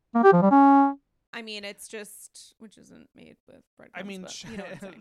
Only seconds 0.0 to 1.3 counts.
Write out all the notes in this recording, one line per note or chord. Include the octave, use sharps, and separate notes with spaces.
A#3
G4
F3
G3
C#4